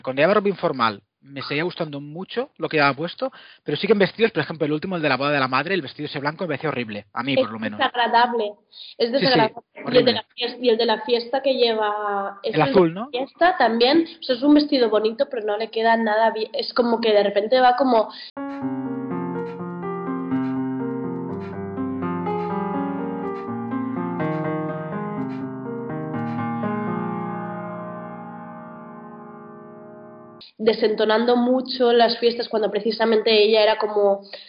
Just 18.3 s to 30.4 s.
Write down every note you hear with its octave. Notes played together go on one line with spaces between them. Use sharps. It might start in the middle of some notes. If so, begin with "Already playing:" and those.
C#4
C3
A#3
F3
A#4
F3
G4
C4
C3
C3
A#3
F3
G2
G2
C4
F3
G#4
G3
C#4
A#3
G4
A#2
C4
F3
D#3
D#3
D#4
G#3
C3
C3
A#3
D#3
A#2
A#2
G#3
F3